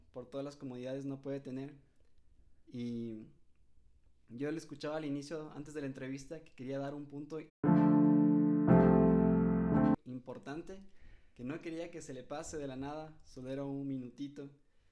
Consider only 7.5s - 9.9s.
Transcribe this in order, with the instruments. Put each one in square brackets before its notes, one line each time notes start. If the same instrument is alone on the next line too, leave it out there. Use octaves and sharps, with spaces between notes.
[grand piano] D3 F3 A3
C2 C3 F3 A3 C4
D3 A3 C4